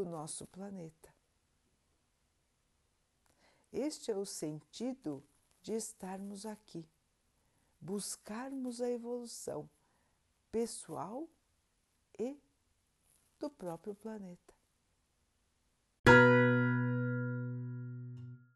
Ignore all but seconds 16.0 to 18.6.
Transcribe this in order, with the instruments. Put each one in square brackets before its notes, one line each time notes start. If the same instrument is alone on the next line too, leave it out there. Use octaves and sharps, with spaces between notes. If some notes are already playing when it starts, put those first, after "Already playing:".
[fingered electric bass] B2 [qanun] B4 [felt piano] A#5 F6 G#6